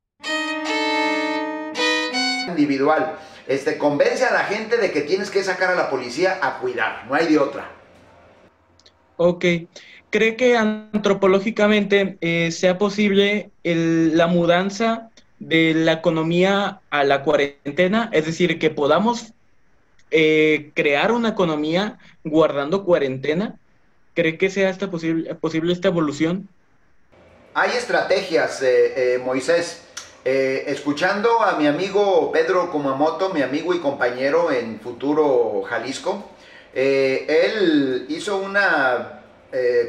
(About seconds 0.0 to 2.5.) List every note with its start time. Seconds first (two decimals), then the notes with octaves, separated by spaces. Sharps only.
0.23 D4 D#4 D#5
0.65 A4
1.75 D#4 B4 D#5
2.12 C4 F#5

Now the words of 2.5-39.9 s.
individual. Este convence a la gente de que tienes que sacar a la policía a cuidar, no hay de otra. Ok. ¿Cree que antropológicamente eh, sea posible la mudanza de la economía a la cuarentena? Es decir, que podamos eh, crear una economía guardando cuarentena. ¿Cree que sea esta posible, posible esta evolución? Hay estrategias, eh, Moisés. escuchando a mi amigo Pedro Kumamoto, mi amigo y compañero en Futuro Jalisco, él hizo una eh,